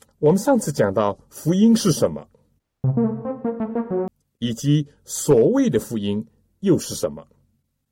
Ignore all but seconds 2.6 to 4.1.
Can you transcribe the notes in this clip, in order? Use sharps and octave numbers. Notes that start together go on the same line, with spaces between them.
C3
A#3
A3
C4
A#3
A3
A#3
F#3